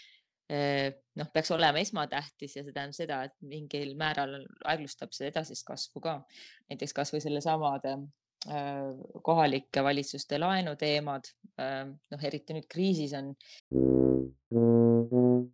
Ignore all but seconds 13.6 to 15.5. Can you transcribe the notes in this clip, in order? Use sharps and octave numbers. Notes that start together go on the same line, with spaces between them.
C2
A#2
B2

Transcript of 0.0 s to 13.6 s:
äh, noh, peaks olema esmatähtis ja see tähendab seda, et mingil määral aeglustab see edasist kasvu ka. näiteks kasvõi sellesamade äh, kohalike valitsuste laenuteemad, noh, eriti nüüd kriisis on